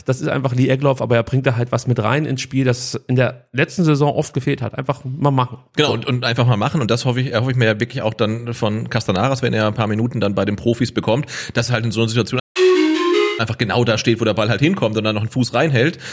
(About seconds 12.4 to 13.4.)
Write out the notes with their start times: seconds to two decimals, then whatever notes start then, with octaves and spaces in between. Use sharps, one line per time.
12.56 F#4
12.75 D#4
12.94 F4
13.13 G#4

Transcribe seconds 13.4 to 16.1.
einfach genau da steht, wo der Ball halt hinkommt und dann noch einen Fuß reinhält.